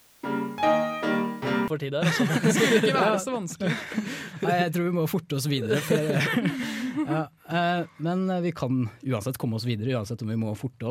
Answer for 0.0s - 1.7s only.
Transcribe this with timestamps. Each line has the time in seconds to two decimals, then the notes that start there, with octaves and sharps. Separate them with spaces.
0.23 C#3 G3 A#3
0.58 G#5
0.63 D#3 A#3 D#5 G5
1.02 D#3 G3 A#3
1.42 C3 G3 A#3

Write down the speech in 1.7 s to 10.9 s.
for tid her. Altså. Det skal ikke være så vanskelig. Nei, jeg tror vi må forte oss videre. For, ja, eh, men vi kan uansett komme oss videre, uansett om vi må forte